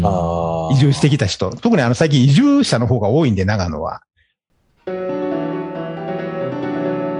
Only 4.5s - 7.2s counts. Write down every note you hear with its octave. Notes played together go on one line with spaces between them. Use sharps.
F#3 F#4
D3 D4
F#4
E3 E4
F#3 F#4
E3 E4
G3 G4
F#3 F#4
F#3 F#4
C3 C4
D3 D4
F#3 F#4
E3 E4
F#3 F#4